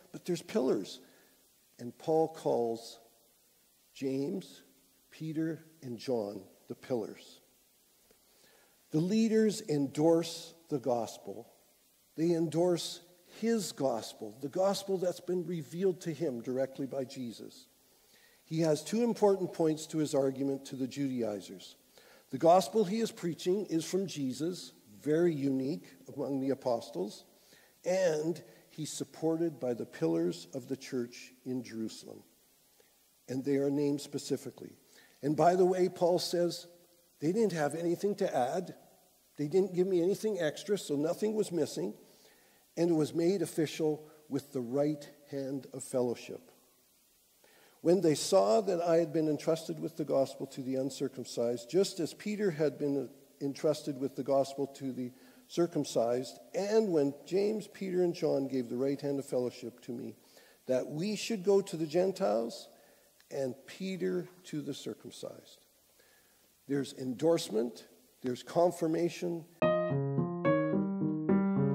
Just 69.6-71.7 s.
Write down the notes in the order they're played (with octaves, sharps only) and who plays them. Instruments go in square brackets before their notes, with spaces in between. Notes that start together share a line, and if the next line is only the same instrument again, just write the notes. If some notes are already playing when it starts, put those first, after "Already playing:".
[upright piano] F3 D#5
C#3
F3
D#3 C#5
G3
D#3
G3
C#3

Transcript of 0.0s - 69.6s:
but there's pillars. And Paul calls James, Peter, and John, the pillars. The leaders endorse the gospel. They endorse his gospel, the gospel that's been revealed to him directly by Jesus. He has two important points to his argument to the Judaizers. The gospel he is preaching is from Jesus, very unique among the apostles, and he's supported by the pillars of the church in Jerusalem and they are named specifically. And by the way, Paul says they didn't have anything to add, they didn't give me anything extra, so nothing was missing, and it was made official with the right hand of fellowship. When they saw that I had been entrusted with the gospel to the uncircumcised, just as Peter had been entrusted with the gospel to the circumcised, and when James, Peter, and John gave the right hand of fellowship to me, that we should go to the Gentiles and Peter to the circumcised. There's endorsement, there's confirmation,